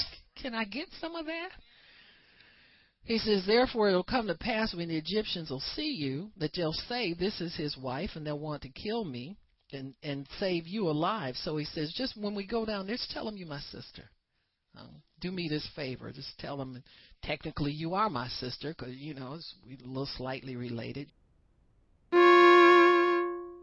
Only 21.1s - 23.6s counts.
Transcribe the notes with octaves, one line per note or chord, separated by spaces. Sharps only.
F4 C#5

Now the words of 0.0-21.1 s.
can I get some of that? He says, Therefore it'll come to pass when the Egyptians will see you that they'll say, This is his wife, and they'll want to kill me and and save you alive. So he says, just when we go down there, just tell them you're my sister. Um, do me this favor. Just tell them technically you are my sister because you know it's a little slightly related.